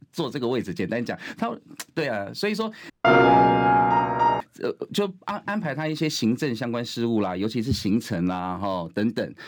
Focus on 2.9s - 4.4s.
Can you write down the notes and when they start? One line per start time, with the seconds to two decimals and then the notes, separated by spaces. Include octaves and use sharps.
3.04 C#2 B2 F#3 A#3 F5
3.24 G#5
3.63 G#5
3.90 A#5
4.19 A#5